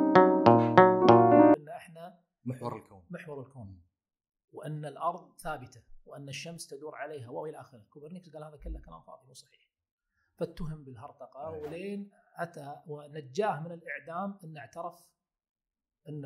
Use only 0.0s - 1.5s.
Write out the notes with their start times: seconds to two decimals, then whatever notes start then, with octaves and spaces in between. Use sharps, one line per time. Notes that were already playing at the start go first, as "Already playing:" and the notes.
Already playing: G3 C4 C#4 D#4
0.15 F#3
0.46 A#2
0.78 F#3
1.01 F#4
1.08 A#2 F4
1.31 D4
1.39 D#4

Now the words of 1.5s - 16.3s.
أن إحنا محور الكون محور الكون. وأن الأرض ثابتة وأن الشمس تدور عليها وإلى آخره، كوبرنيكوس قال هذا كله كلام فاضي مو صحيح. فاتهم بالهرطقة. ولين أتى ونجاه من الإعدام انه اعترف أن